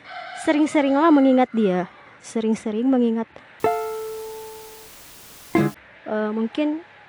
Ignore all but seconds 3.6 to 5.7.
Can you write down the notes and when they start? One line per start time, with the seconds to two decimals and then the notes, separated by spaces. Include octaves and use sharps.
3.64 A4 F5
5.55 D3 G#3 E4 F4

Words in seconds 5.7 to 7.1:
uh, mungkin